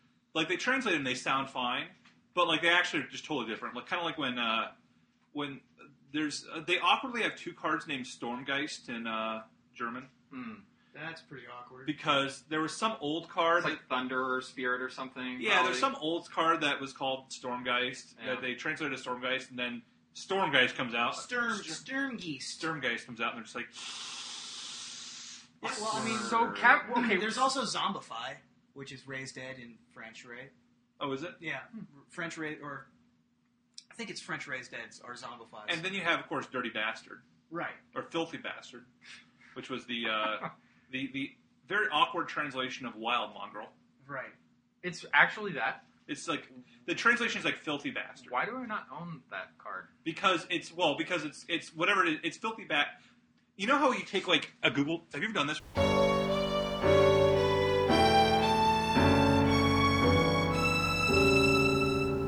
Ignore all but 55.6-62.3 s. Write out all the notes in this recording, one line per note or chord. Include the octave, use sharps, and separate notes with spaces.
G1 G2 D3 C#5
D5
F#2 D3 G3 D4 C#5
B4
E2 B2 A3 E4 G5
A5
F#1 F#2 D3 A3 C#4
C#6
G1 F#2 E3 B3 D4
E6
E1 D2 C#3 G3 C#4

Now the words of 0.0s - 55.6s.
like they translate them, they sound fine, but like they actually are just totally different. Like kind of like when uh, when there's uh, they awkwardly have two cards named Stormgeist in uh, German Hmm. That's pretty awkward. because there was some old card. It's like Thunder or Spirit or something. Yeah, probably. there's some old card that was called Stormgeist Yeah. that they translated as Stormgeist, and then Stormgeist comes out. Sturm Sturmgeist. Stormgeist comes out, and they're just like, Yeah, Well, I mean, So Cap. Okay, there's also Zombify, which is Raised Dead in French, right? Oh, is it? Yeah, French raised or I think it's French Raised Deads or Zombifies. And then you have, of course, Dirty Bastard right. or Filthy Bastard, which was the uh, the the very awkward translation of Wild Mongrel. Right. it's actually that. It's like the translation is like Filthy Bastard Why do I not own that card? because it's well because it's it's whatever it is. It's Filthy Bat. You know how you take like a Google? Have you ever done this?